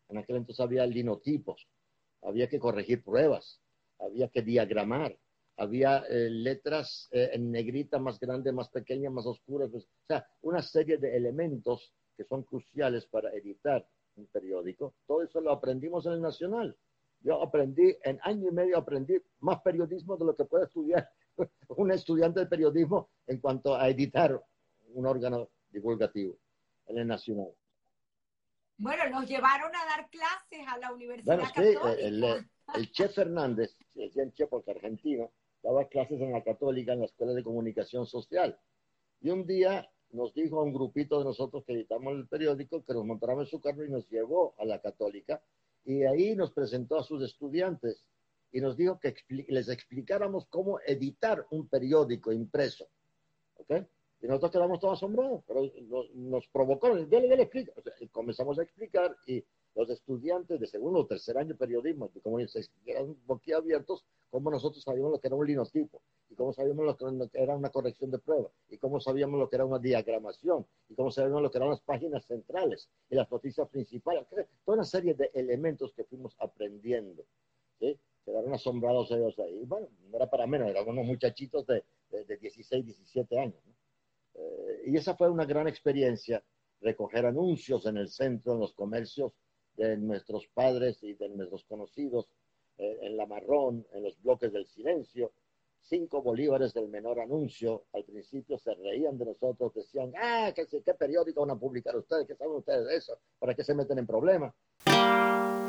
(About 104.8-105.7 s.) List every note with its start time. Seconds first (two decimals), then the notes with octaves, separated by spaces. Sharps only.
104.87 G3
104.89 G4
104.92 A#3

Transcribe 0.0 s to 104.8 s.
En aquel entonces había linotipos, había que corregir pruebas, había que diagramar, había eh, letras eh, en negrita más grandes, más pequeñas, más oscuras, pues, o sea, una serie de elementos que son cruciales para editar un periódico. Todo eso lo aprendimos en el Nacional. Yo aprendí, en año y medio aprendí más periodismo de lo que puede estudiar un estudiante de periodismo en cuanto a editar un órgano divulgativo en el Nacional. Bueno, nos llevaron a dar clases a la Universidad bueno, Católica. el, el Che Fernández, el Che porque argentino, daba clases en la Católica en la Escuela de Comunicación Social. Y un día nos dijo a un grupito de nosotros que editamos el periódico que nos montáramos en su carro y nos llevó a la Católica y ahí nos presentó a sus estudiantes y nos dijo que les explicáramos cómo editar un periódico impreso. ¿Ok? Y nosotros quedamos todos asombrados, pero nos, provocó, dale, dale, explica. comenzamos a explicar y los estudiantes de segundo o tercer año de periodismo, como se quedan boquiabiertos, cómo nosotros sabíamos lo que era un linotipo, y cómo sabíamos lo que era una corrección de prueba, y cómo sabíamos lo que era una diagramación, y cómo sabíamos lo que eran las páginas centrales y las noticias principales, toda una serie de elementos que fuimos aprendiendo. ¿sí? Quedaron asombrados ellos ahí. Bueno, no era para menos, eran unos muchachitos de, de, 16, 17 años. Eh, y esa fue una gran experiencia, recoger anuncios en el centro, en los comercios de nuestros padres y de nuestros conocidos, eh, en la marrón, en los bloques del silencio, cinco bolívares del menor anuncio. Al principio se reían de nosotros, decían, ah, ¿qué, periódico van a publicar ustedes? ¿Qué saben ustedes de eso? ¿Para qué se meten en problemas?